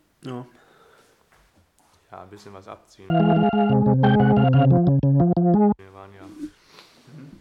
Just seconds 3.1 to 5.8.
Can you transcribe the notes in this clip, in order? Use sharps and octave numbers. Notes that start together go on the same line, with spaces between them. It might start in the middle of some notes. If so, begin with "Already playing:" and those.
Already playing: E3 F5
G#3
G#3
G#3
C3
C3
G#3 G5
C3 F#5
C3 F5
C#3 F5
F3
C#3
C#3
F3
F3
G#3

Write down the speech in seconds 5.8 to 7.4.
Wir waren ja, Mhm.